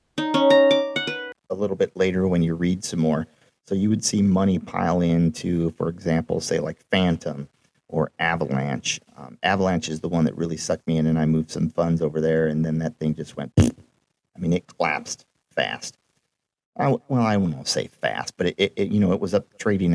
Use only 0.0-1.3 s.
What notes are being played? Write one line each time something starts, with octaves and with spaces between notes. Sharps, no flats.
D#4
C#4
A#5
D6
F#5
B4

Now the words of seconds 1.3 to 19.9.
a little bit later when you read some more. So you would see money pile into, for example, say like Fantom or Avalanche. Um, Avalanche is the one that really sucked me in, and I moved some funds over there, and then that thing just went. I mean, it collapsed fast. I, well, I won't say fast, but it, it, you know it was up trading